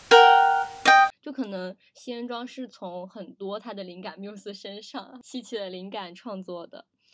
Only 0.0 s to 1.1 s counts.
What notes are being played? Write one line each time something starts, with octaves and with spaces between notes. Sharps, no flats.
A#4 F#5 G5
D#5 G5